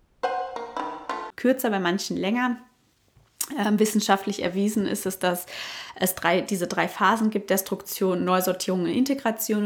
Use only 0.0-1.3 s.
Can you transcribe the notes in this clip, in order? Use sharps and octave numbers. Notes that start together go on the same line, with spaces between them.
C5 F#5 G#5
A#3
D#3 E4
A3 F4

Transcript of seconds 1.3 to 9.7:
kürzer, bei manchen länger, äh, wissenschaftlich erwiesen ist es, dass es drei, diese drei Phasen gibt, Destruktion, Neusortierung und Integration